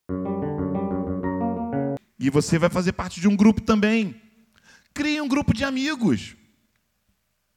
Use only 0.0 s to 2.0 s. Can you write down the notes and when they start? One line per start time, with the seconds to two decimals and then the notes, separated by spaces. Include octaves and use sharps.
0.09 F#2
0.25 G3
0.42 D3
0.58 F#2
0.75 G3
0.91 F#2
1.07 F#2
1.23 F#2 A#5
1.41 A#3
1.56 A#3
1.73 C#3 F#5